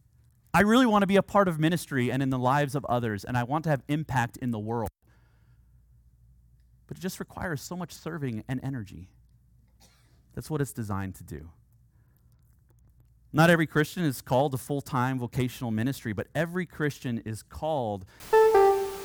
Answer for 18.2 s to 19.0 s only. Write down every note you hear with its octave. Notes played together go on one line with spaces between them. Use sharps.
A4
G4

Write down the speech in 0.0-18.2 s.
I really want to be a part of ministry and in the lives of others, and I want to have impact in the world. But it just requires so much serving and energy. That's what it's designed to do. Not every Christian is called to full time vocational ministry, but every Christian is called